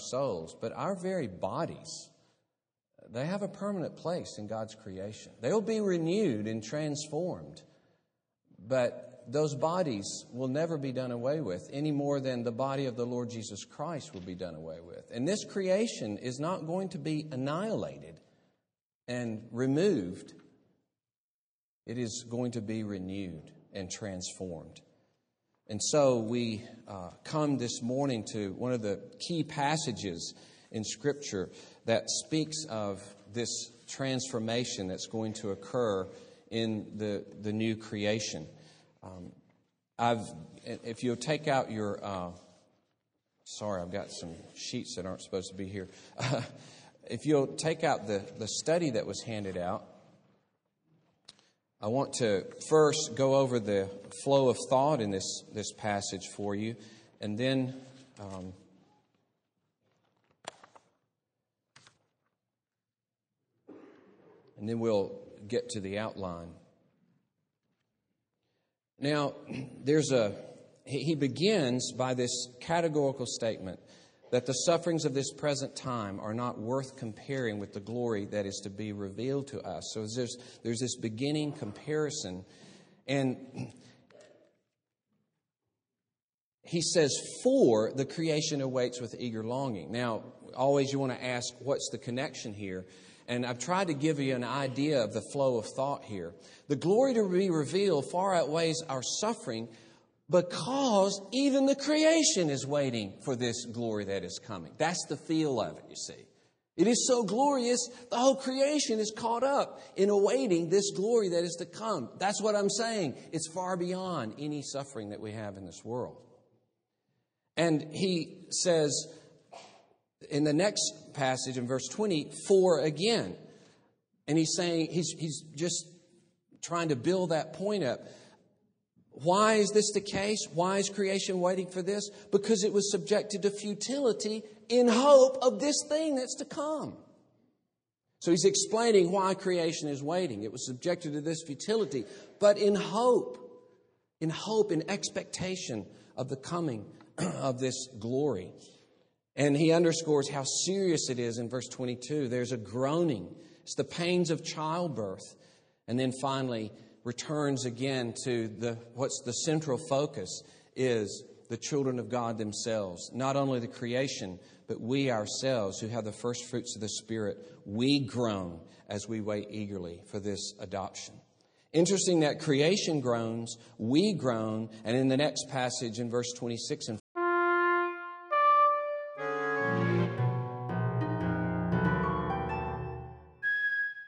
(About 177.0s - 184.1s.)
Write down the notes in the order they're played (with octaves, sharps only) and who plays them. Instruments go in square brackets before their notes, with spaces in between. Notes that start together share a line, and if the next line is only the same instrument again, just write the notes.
[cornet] F4
D5
[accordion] D3 C#4 [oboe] G#4
[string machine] A#2 F3 G3 [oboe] C#5
[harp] B2
A#1
D#4
F2
B1
D#2
C#6
G5
A5
[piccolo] G#6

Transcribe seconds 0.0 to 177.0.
souls, but our very bodies, they have a permanent place in God's creation. They'll be renewed and transformed. But those bodies will never be done away with any more than the body of the Lord Jesus Christ will be done away with. And this creation is not going to be annihilated and removed it is going to be renewed and transformed. And so we uh, come this morning to one of the key passages in Scripture that speaks of this transformation that's going to occur in the, the new creation. Um, I've, if you'll take out your, uh, sorry, I've got some sheets that aren't supposed to be here. if you'll take out the, the study that was handed out, I want to first go over the flow of thought in this, this passage for you, and then um, and then we'll get to the outline. Now, there's a he begins by this categorical statement that the sufferings of this present time are not worth comparing with the glory that is to be revealed to us. So there's, there's this beginning comparison. And he says, For the creation awaits with eager longing. Now, always you want to ask, what's the connection here? And I've tried to give you an idea of the flow of thought here. The glory to be revealed far outweighs our suffering because even the creation is waiting for this glory that is coming. That's the feel of it, you see. It is so glorious, the whole creation is caught up in awaiting this glory that is to come. That's what I'm saying. It's far beyond any suffering that we have in this world. And he says in the next passage in verse 20, for again. And he's saying, he's, he's just trying to build that point up. Why is this the case? Why is creation waiting for this? Because it was subjected to futility in hope of this thing that's to come. So he's explaining why creation is waiting. It was subjected to this futility, but in hope, in hope, in expectation of the coming of this glory. And he underscores how serious it is in verse 22. There's a groaning. It's the pains of childbirth. And then finally, returns again to the, what's the central focus is the children of God themselves. Not only the creation, but we ourselves who have the first fruits of the Spirit, we groan as we wait eagerly for this adoption. Interesting that creation groans, we groan, and in the next passage in verse 26 and